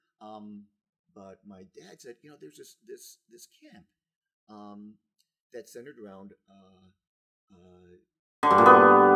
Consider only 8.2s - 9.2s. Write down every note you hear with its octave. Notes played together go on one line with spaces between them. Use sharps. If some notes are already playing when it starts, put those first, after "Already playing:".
D3
G2
A#2
B3